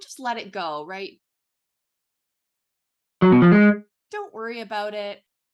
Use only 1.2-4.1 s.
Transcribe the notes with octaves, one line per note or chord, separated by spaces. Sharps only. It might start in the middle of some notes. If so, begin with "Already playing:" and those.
F#3
B2
F3
G#3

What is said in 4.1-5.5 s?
Don't worry about it.